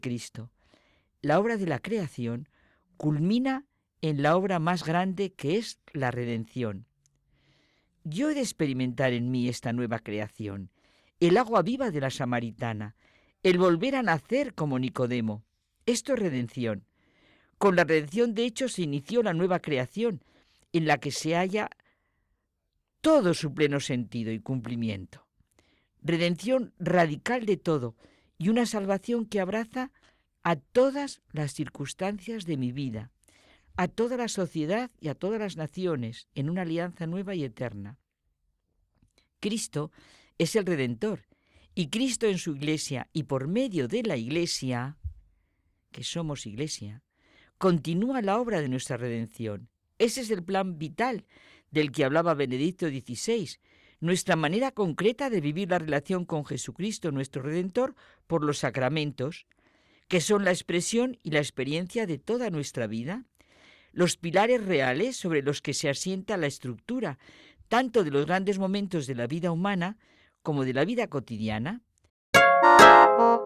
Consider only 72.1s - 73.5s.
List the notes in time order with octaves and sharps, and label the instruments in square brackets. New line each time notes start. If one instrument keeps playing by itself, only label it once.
[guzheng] C#5 F5
[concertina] D4 F4 A#5
[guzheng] G#4 C5 E5
[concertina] A#3